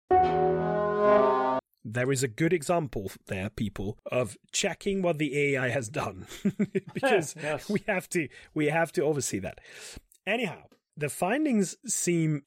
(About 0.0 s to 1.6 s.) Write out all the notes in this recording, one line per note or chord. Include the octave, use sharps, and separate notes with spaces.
E2 F#4
G#3
C3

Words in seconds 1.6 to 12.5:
There is a good example there, people, of checking what the AI has done. because yes. we have to, we have to oversee that. Anyhow, the findings seem